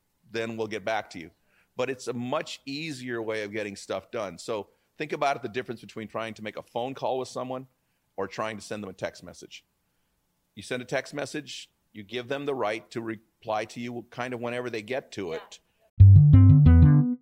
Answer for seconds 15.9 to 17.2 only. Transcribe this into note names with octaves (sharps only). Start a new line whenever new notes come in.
G2
D3
G2 C4
D3
E2 B3
D3